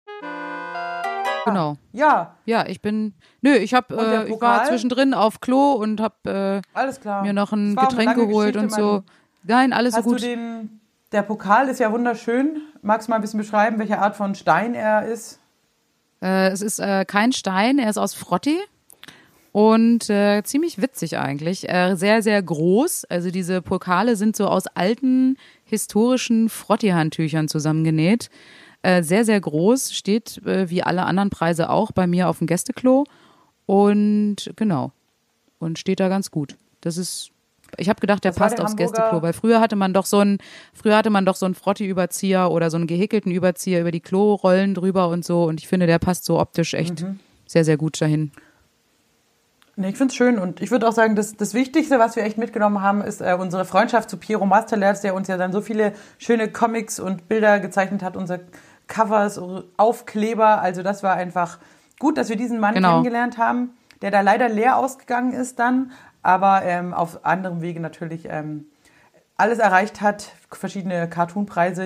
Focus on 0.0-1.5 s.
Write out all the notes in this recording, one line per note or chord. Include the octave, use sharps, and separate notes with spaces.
G#4
F3 D4 B4 C5
F5
A#3 G4 C5 G5
B4 C#5 D#5 B5